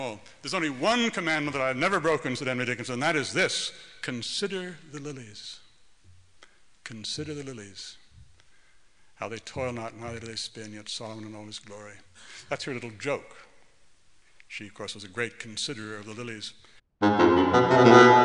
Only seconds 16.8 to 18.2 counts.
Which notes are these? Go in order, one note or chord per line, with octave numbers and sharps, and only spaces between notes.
G#2
F2
F#2
B2
C3
B2
A#2
B2